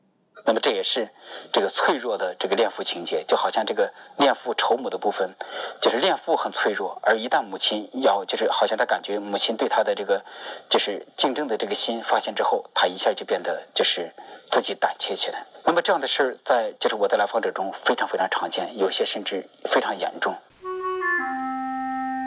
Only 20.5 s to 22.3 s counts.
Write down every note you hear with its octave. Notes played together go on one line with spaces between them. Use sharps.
F#4
F#4
F4
C4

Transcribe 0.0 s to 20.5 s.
那么这也是这个脆弱的这个恋父情节，就好像这个恋父仇母的部分，就是恋父很脆弱，而一旦母亲要就是好像他感觉母亲对他的这个就是竞争的这个心发现之后，他一下就变得就是自己胆怯起来。那么这样的事儿在就是我的来访者中非常非常常见，有些甚至非常严重。